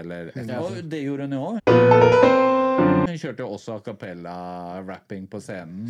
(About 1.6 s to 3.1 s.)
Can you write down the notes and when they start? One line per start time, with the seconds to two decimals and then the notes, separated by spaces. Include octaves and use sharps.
1.67 A#2 F3 B3 B4
1.91 A4
2.01 A#4
2.12 B4
2.22 C4 C5
2.78 F#2 D3 F3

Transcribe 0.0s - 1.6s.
eller Ja. Og det gjorde hun jo òg.